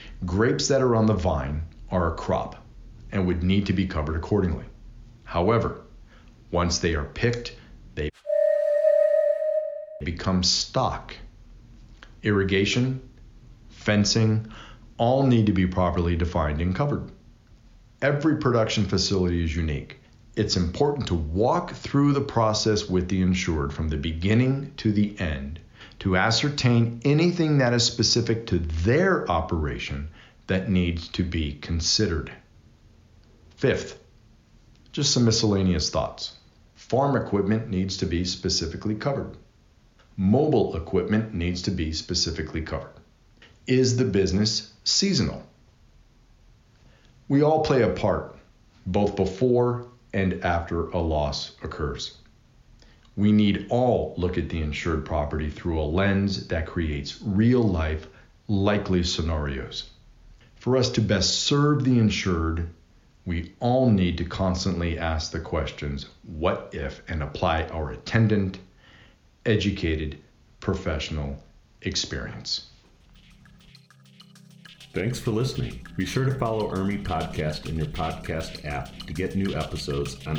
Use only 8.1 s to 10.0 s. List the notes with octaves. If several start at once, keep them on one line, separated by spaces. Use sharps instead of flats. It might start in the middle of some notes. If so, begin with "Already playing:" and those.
D5 D#5